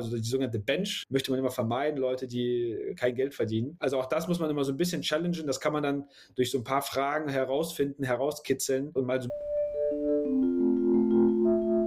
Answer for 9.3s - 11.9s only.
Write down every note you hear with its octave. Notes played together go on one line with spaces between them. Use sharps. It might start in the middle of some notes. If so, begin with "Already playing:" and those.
Already playing: D5
D5
D5
A4
D4
A4
C4
F4
A3
F4
A3
F4
F4
E5
F4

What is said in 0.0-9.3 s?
Also die sogenannte Bench möchte man immer vermeiden, Leute, die kein Geld verdienen. Also auch das muss man immer so ein bisschen challengen. Das kann man dann durch so ein paar Fragen herausfinden, herauskitzeln und mal so ein